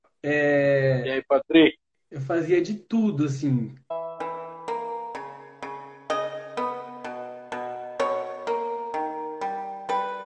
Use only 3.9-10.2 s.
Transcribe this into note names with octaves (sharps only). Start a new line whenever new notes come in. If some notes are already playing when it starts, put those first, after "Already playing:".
Already playing: E3 E5
E3
A#3
C#3
C#3
C#3 D#5
B3
B2
B2
B2 C#5
A#3
D#3
G3
G3 B4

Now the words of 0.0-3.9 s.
É... E aí, Patrick? Eu fazia de tudo, assim,